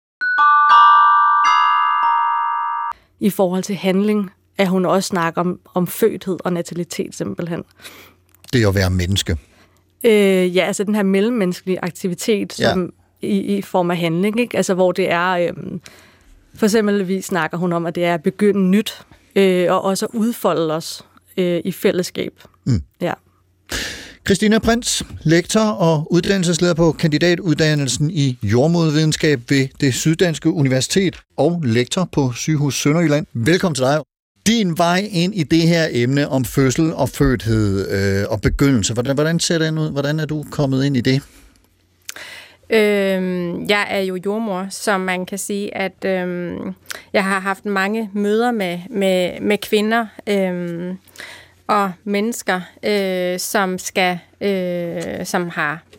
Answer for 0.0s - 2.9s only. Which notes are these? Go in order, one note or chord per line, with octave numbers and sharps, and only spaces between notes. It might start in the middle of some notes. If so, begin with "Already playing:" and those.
F#6
A5 D6 F#6
A#5 B5 D6 E6 G6
B5 D#6 E6 G#6 C7 F7
A#5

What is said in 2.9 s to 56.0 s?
i forhold til handling, at hun også snakker om, om fødthed og natalitet simpelthen. Det er at være menneske. Øh, ja, altså den her mellemmenneskelige aktivitet, som ja. i, i form af handling, ikke? Altså hvor det er, øh, for eksempel vi snakker hun om, at det er at begynde nyt, øh, og også at udfolde os øh, i fællesskab. Mm. Ja. Christina Prins, lektor og uddannelsesleder på kandidatuddannelsen i jordmodvidenskab ved det Syddanske Universitet og lektor på Sygehus Sønderjylland. Velkommen til dig. Din vej ind i det her emne om fødsel og fødthed øh, og begyndelse, hvordan, hvordan ser den ud? Hvordan er du kommet ind i det? Øhm, jeg er jo jordmor, så man kan sige, at øhm, jeg har haft mange møder med, med, med kvinder, øhm, og mennesker, øh, som skal, øh, som har